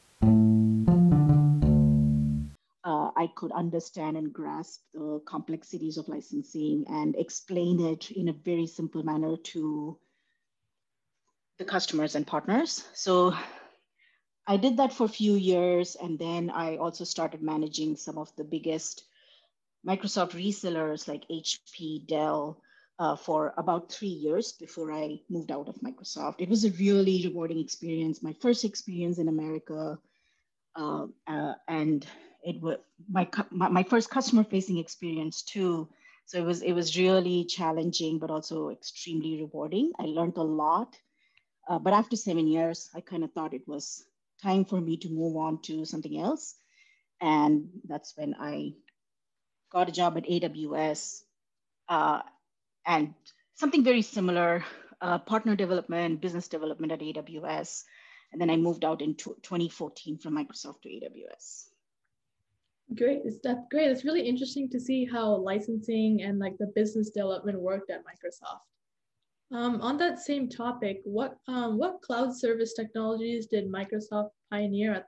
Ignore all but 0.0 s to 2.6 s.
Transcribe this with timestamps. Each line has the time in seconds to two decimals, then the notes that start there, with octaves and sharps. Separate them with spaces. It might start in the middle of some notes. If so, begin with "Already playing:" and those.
0.22 A2
0.88 F3
1.12 D3
1.29 D3
1.62 D2